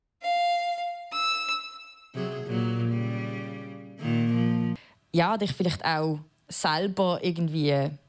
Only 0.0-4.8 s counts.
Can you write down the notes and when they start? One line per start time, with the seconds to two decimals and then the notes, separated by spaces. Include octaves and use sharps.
0.22 F5
1.13 E6
2.14 C3 F#3 G#4
2.45 A#2 F#3
2.89 C#3 G3
3.99 A#2 D#3 A#3
4.34 F3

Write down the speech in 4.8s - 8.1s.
ja, dich vielleicht auch selber irgendwie